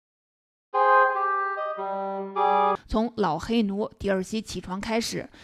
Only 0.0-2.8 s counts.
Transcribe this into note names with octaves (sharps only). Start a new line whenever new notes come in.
G#4 C5 G5
G4
D#5
G3
G3 G#4 D6